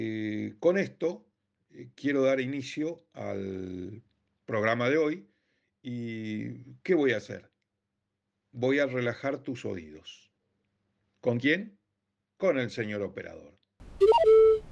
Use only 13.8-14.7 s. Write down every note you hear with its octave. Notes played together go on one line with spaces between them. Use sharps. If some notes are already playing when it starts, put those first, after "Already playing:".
G4
A4
A#5
E5
A4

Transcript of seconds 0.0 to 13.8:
con esto quiero dar inicio al programa de hoy ¿Y qué voy a hacer? Voy a relajar tus oídos. ¿Con quién? Con el señor operador.